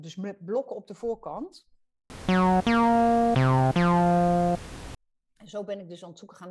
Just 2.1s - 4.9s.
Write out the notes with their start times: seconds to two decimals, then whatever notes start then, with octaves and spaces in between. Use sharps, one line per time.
2.28 F#3
2.67 A#3
3.36 C3
3.76 F3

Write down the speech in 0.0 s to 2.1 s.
Dus met blokken op de voorkant.